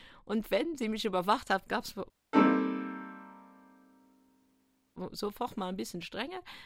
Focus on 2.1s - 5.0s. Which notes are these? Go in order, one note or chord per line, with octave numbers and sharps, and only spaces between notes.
G3 A#3 C4 D#4 A4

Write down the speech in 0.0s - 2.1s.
Und wenn sie mich überwacht hat, gab es